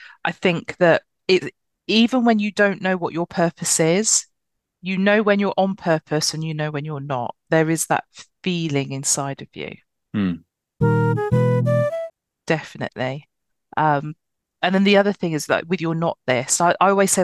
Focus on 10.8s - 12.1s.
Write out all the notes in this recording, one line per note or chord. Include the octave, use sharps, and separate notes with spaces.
A#2 D#3 G3 A#4
G#4
B2 E3 G#3 B4
D5
E5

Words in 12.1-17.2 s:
Definitely. Um, and then the other thing is that with your not this, I, I always say